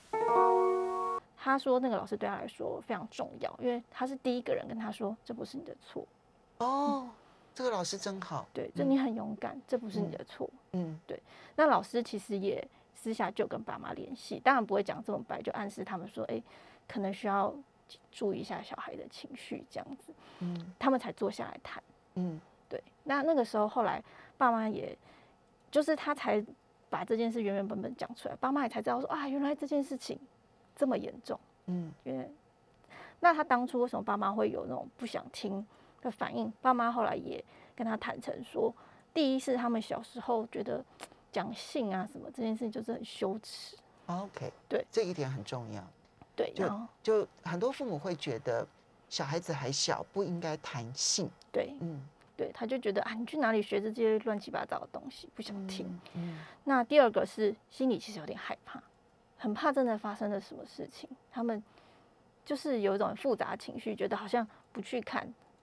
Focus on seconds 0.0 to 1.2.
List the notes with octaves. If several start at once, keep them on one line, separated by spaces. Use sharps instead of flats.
A4
A#4
A#3
F#4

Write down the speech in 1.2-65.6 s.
他说那个老师对他来说非常重要，因为他是第一个人跟他说这不是你的错，哦，这个老师真好。对，这你很勇敢，这不是你的错。嗯对那老师其实也私下就跟爸妈联系，当然不会讲这么白，就暗示他们说，哎、可能需要注意一下小孩的情绪，这样子，嗯他们才坐下来谈。嗯对，那那个时候后来爸妈也，就是他才把这件事原原本本讲出来，爸妈也才知道说啊，原来这件事情这么严重。嗯因为那他当初为什么爸妈会有那种不想听的反应？爸妈后来也跟他坦诚说，第一是他们小时候觉得 讲性啊什么这件事情就是很羞耻，，OK，对，这一点很重要。对，就就很多父母会觉得小孩子还小，不应该谈性。对嗯，对，他就觉得啊，你去哪里学这些乱七八糟的东西，不想听。嗯那第二个是心里其实有点害怕，很怕真的发生了什么事情，他们就是有一种很复杂情绪，觉得好像不去看，